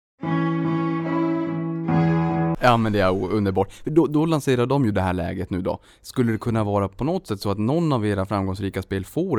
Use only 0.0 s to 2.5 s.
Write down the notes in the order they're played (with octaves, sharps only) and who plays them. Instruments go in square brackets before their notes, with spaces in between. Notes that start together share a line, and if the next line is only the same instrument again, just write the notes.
[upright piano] E3 [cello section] C#4
[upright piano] E3 [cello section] C#4
[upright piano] C#4 [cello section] E4
[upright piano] E3
[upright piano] E2 [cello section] G#4
[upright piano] E3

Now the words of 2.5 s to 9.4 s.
Ja men det är underbart. Då, då lanserar de ju det här läget nu då. Skulle det kunna vara på något sätt så att någon av era framgångsrika spel får